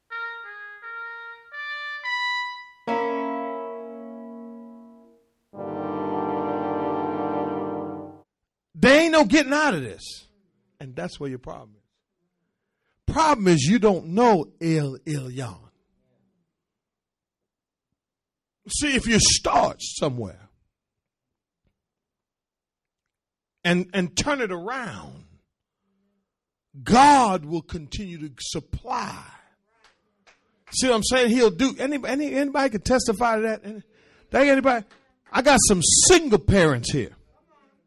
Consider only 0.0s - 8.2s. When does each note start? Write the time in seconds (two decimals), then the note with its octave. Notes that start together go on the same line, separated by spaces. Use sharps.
0.11 A#4
0.45 G#4
0.83 A#4
1.53 D5
2.04 B5
2.87 A#3 C#4 E4
5.55 G2 A#2 D3 D#3 G3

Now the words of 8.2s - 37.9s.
they ain't no getting out of this. And that's where your problem is. Problem is you don't know El Elyon. See, if you start somewhere and, and turn it around, God will continue to supply. See what I'm saying? He'll do. Anybody, anybody can testify to that? Anybody? I got some single parents here,